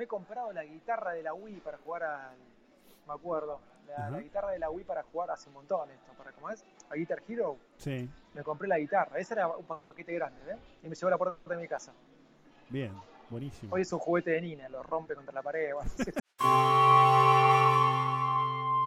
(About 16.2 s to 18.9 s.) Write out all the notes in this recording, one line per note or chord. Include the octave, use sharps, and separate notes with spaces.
C3 G4 A4 C6 C#6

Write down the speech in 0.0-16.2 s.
Me he comprado la guitarra de la Wii para jugar al. Me acuerdo, la, guitarra de la Wii para jugar hace un montón esto, para cómo es, a Guitar Hero, Sí, me compré la guitarra, ese era un paquete grande, ¿eh? Y me llevó a la puerta de mi casa. bien, buenísimo. Hoy es un juguete de Nina, lo rompe contra la pared, bueno,